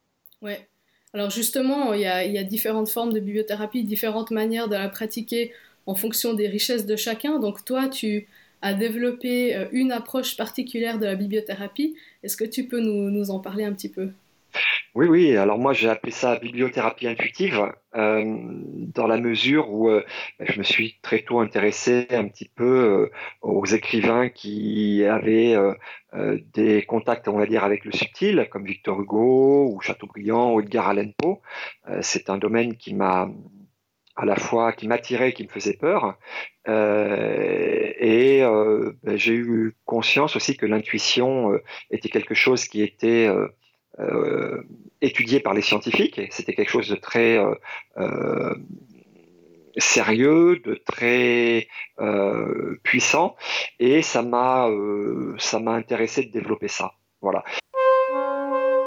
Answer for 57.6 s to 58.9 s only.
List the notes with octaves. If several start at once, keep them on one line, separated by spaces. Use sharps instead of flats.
C5
C#4
C5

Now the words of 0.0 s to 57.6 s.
Ouais. Alors justement, il y, a, il y a différentes formes de bibliothérapie, différentes manières de la pratiquer en fonction des richesses de chacun. Donc toi, tu a développé euh, une approche particulière de la bibliothérapie. Est-ce que tu peux nous, en parler un petit peu? Oui, oui. Alors moi, j'ai appelé ça bibliothérapie intuitive, euh, dans la mesure où euh, je me suis très tôt intéressé un petit peu aux écrivains qui avaient des contacts, on va dire, avec le subtil, comme Victor Hugo ou Chateaubriand ou Edgar Allan Poe. C'est un domaine qui m'a à la fois qui m'attirait, qui me faisait peur. Euh, et euh, ben, j'ai eu conscience aussi que l'intuition euh, était quelque chose qui était étudié par les scientifiques. C'était quelque chose de très sérieux, de très puissant. Et ça m'a ça m'a intéressé de développer ça. Voilà.